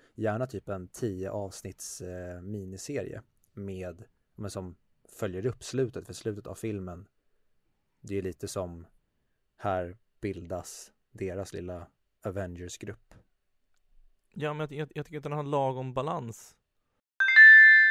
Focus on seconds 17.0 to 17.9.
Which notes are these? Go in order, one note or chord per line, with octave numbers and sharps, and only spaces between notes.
G6
C7
A6